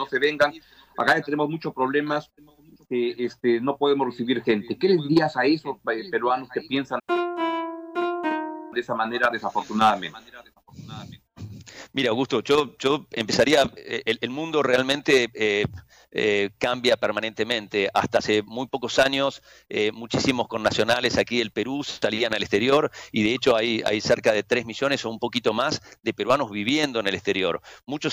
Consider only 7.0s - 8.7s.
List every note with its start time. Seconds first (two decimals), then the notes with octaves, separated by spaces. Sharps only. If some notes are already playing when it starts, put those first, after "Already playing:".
7.09 F4
7.38 E4
7.96 F4
8.24 D#4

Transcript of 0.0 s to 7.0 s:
se vengan. Acá ya tenemos muchos problemas que este, no podemos recibir gente. ¿Qué les dirías a esos peruanos que piensan